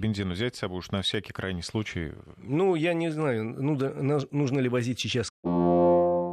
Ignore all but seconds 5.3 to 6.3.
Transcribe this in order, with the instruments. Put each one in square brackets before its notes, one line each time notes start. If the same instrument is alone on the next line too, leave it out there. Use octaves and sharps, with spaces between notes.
[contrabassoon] F2 [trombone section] F3